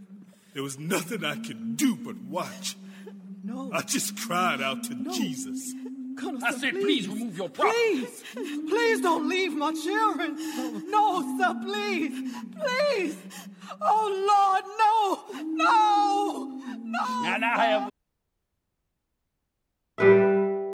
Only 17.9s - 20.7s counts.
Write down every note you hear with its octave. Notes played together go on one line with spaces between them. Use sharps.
G3 B4 E5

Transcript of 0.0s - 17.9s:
There was nothing I could do but watch. No. I just cried out to Jesus. Colonel, I sir, said, please remove your property. Please, please don't leave my children. No, sir, please, please. Oh, Lord, no, no, no. Now, now I have